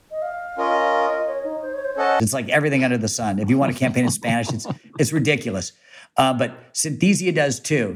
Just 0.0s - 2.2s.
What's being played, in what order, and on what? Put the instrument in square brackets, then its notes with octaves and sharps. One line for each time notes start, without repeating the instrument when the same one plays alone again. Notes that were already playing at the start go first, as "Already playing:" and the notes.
[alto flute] D#5
F5
[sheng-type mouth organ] C#4 F4 A#4 D#5
[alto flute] F5
D#5
C#5
D#4
C5
C#5
C5
[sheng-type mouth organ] C#4 A4 D#5 F#5 A5 [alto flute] C#5